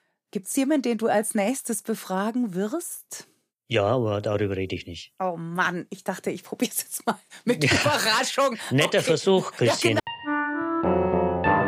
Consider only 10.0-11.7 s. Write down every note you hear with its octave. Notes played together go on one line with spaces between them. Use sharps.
A#5
D4
E4
F2 F#3
F2
G2 D#3 G#3 A5